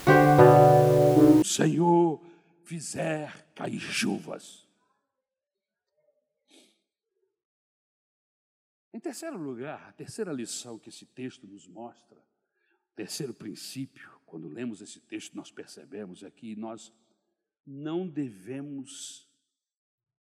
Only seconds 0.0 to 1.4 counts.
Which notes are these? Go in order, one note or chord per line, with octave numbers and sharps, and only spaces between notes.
D3 F#4 G4 C5 F#5
B2 B3 D5
D3 D#4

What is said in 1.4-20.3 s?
Senhor fizer cair chuvas. Em terceiro lugar, a terceira lição que esse texto nos mostra, terceiro princípio, quando lemos esse texto, nós percebemos é que nós não devemos